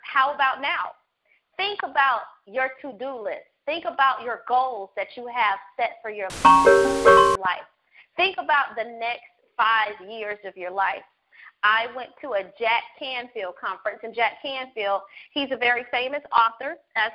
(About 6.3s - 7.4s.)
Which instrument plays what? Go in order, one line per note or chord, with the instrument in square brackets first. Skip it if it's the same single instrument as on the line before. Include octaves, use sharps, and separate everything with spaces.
[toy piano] C#4 A#5 C#6
G4 A#4 C#5
C#4
G4 A#4 C#5 C#6
C6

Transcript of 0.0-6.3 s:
how about now, Think about your to do list. Think about your goals that you have set for your